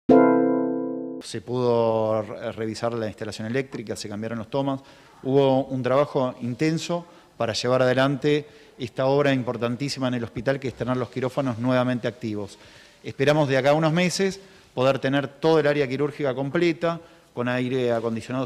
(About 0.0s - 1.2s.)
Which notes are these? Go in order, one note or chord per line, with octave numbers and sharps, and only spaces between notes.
C4 E4 A4 B4 C5 F5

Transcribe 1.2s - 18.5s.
Se pudo re- revisar la instalación eléctrica, se cambiaron los tomas. Hubo un trabajo intenso para llevar adelante esta obra importantísima en el hospital que es tener los quirófanos nuevamente activos. Esperamos de acá a unos meses poder tener todo el área quirúrgica completa, con aire acondicionado